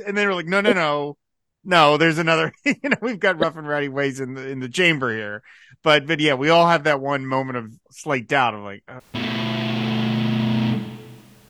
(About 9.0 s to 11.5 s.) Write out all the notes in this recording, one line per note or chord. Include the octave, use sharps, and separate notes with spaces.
B2 A3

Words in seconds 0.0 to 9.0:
And they were like, no, no, no no, there's another. You know, we've got rough and rowdy ways in the in the chamber here, but but yeah, we all have that one moment of slight doubt of like, oh,